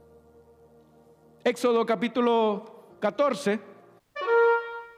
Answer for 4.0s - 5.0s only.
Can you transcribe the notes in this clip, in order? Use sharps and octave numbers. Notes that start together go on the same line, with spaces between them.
D5
F#4
A#4